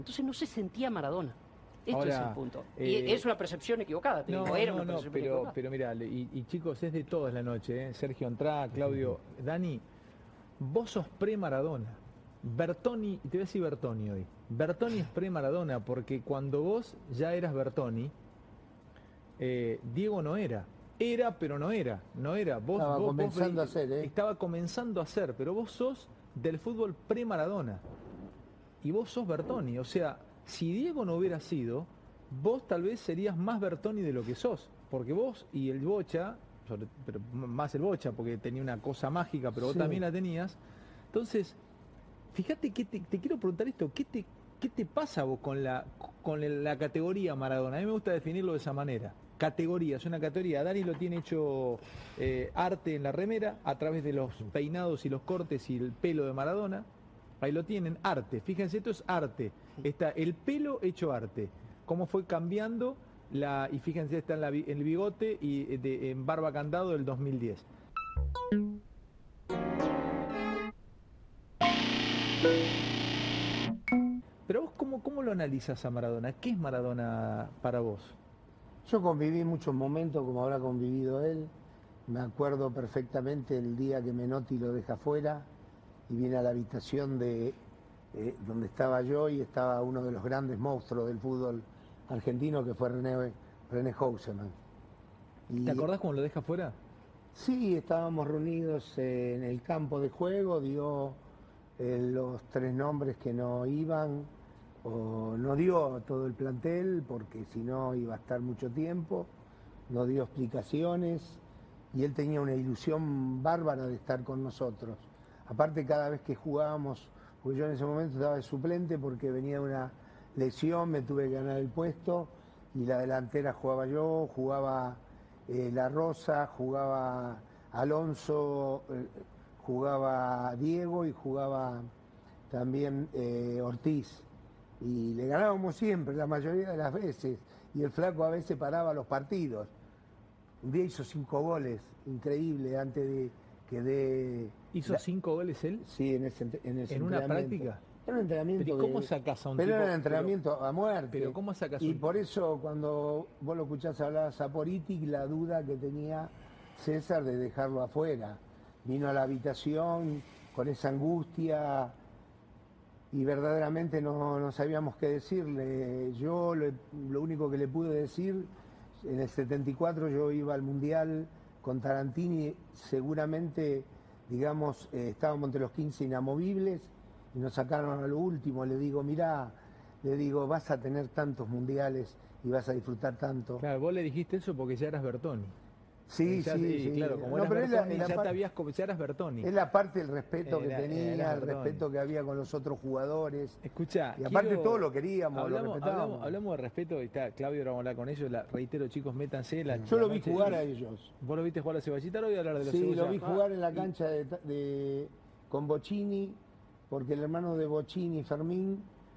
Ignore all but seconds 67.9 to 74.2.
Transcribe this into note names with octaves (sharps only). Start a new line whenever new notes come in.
E6
C#2
B4
G#3
D#2 F3 A#3 C#4 F#4 A#4
C4 D4 D#4 A#4 C#5
A3 G#4 E6
A#2 D3 F5 C6 C#7
E4 B4
B3 C#7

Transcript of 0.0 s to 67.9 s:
Entonces no se sentía Maradona. Ahora, es el punto. eh, y es una percepción equivocada. Te No, digo, era no, una no, percepción pero, equivocada. pero mira, y, y chicos, es de todos la noche, ¿eh? Sergio Entrá, Claudio, Dani, vos sos pre-Maradona. Bertoni, te voy a decir Bertoni hoy. Bertoni es pre-Maradona, porque cuando vos ya eras Bertoni, eh, Diego no era. Era, pero no era. No era. Vos, Estaba vos- comenzando a ser, ¿eh? Estaba comenzando a ser, pero vos sos del fútbol pre-Maradona. Y vos sos Bertoni. O sea, si Diego no hubiera sido, vos tal vez serías más Bertoni de lo que sos. Porque vos y el Bocha, sobre- pero más el Bocha, porque tenía una cosa mágica, pero vos también la tenías. Entonces, fíjate que te, quiero preguntar esto, ¿qué te, qué te pasa vos con la, con la categoría Maradona? A mí me gusta definirlo de esa manera. Categoría, es una categoría. Dani lo tiene hecho eh, arte en la remera a través de los peinados y los cortes y el pelo de Maradona. Ahí lo tienen, arte. Fíjense, esto es arte. Está el pelo hecho arte. Cómo fue cambiando la. Y fíjense, está en, el bigote y eh, en barba candado del 2010.